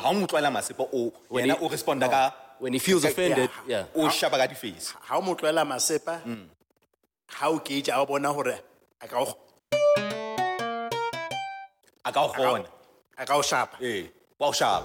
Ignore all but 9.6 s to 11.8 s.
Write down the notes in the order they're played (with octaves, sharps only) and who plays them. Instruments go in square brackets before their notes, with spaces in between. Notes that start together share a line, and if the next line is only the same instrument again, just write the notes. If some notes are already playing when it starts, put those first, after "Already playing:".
[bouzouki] D5
G#3
A3
F#4
A#3
A#4
E4
G5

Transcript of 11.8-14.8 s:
A ka o a ka kgona. o- a ka o shapa. Eh. Wa o shaba.